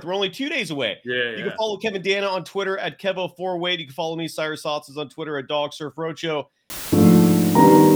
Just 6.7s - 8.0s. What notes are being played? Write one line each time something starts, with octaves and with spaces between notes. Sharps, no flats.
G#2 F3 A3 D4
D#3 G3 B3 D4 A#5